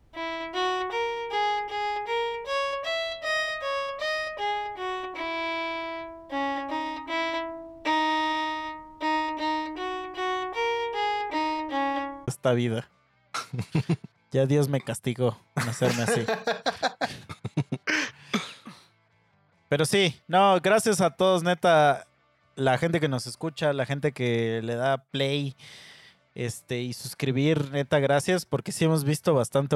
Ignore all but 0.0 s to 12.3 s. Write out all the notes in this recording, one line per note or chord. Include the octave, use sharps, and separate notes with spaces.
E4
F#4
A#4
G#4
G#4
A#4
C#5
E5
D#5
C#5
D#5
G#4
F#4
E4
C#4
D#4
E4
D#4
D#4
D#4
F#4
F#4
A#4
G#4
D#4
C#4